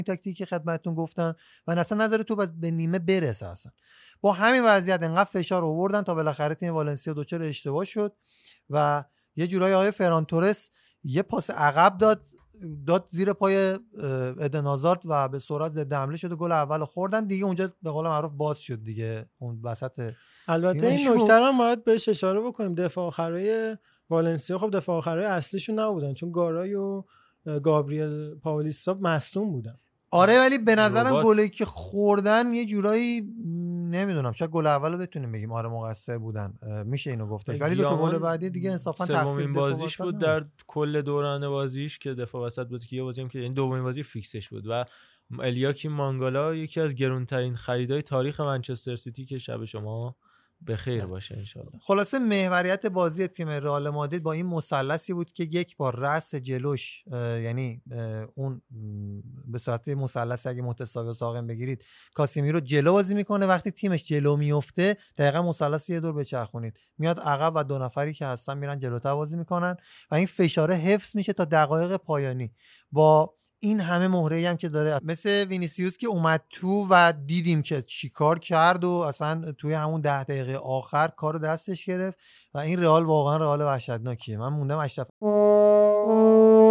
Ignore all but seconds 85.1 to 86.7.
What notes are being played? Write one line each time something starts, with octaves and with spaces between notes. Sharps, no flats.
G#3
A3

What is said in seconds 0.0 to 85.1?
تاکتیکی که خدمتتون گفتم و اصلا نظر توپ به نیمه برسه اصلا. با همین وضعیت انقدر فشار آوردن تا بالاخره تیم والنسیا دوچار اشتباه شد و یه جورایی آقای فران تورس یه پاس عقب داد. داد زیر پای ادن آزارد و به سرعت ضد حمله شد گل اول خوردن. دیگه اونجا به قول معروف باز شد دیگه. اون وسط البته این نکته هم باید بهش اشاره بکنیم. دفاع آخرای والنسیا خب دفاع آخرای اصلیشون نبودن چون گارای و گابریل پاولیستا مصدوم بودن. آره ولی به نظرم گلی که خوردن یه جورایی نمی‌دونم شاید گل اولو بتونیم بگیم. آره مقصر بودن. میشه اینو گفتش. ولی دو تا گل بعدی دیگه انصافا تقصیر بازیش بود در کل دوران بازیش که دفاع وسط بود که یه بازی هم که این دومین بازی فیکسش بود. و الیاکی مانگالا یکی از گرونترین خریدای تاریخ منچستر سیتی که شب شما به خیر باشه انشالله خلاصه محوریت بازی تیم رئال مادرید با این مثلثی بود که یک بار رأس جلوش یعنی اون به صورت مثلث اگه متساوی‌الساقین بگیرید کاسیمیرو جلو بازی می‌کنه. وقتی تیمش جلو میفته دقیقا مثلث یه دور بچرخونید میاد عقب و دو نفری که هستن میرن جلوتر بازی می‌کنن و این فشاره حفظ میشه تا دقایق پایانی. با این همه مهره هم که داره. مثل وینیسیوس که اومد تو و دیدیم که چیکار کرد و اصلا توی همون ده دقیقه آخر کار دستش گرفت و این رئال واقعا رئال وحشتناکیه. من موندم اشرف